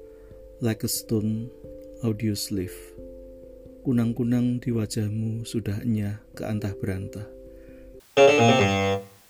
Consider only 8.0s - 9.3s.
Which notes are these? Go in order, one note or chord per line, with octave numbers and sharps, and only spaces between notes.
C#3
D3
A#2
C3
G2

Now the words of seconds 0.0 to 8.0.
Like a stone, audio sleeve. Kunang-kunang di wajahmu sudah enyah ke antah berantah